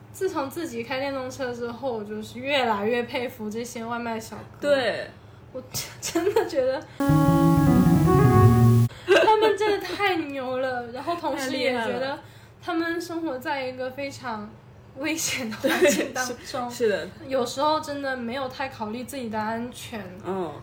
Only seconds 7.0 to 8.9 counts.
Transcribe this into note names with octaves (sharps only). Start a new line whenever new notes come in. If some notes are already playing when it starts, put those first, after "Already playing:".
Already playing: C#4
D#3
E3
D#3
E3 B3
F#3 C#4
E3
D#3 E4
E3 F#4
C#3 G#4
B2
G#2 F#4
A#2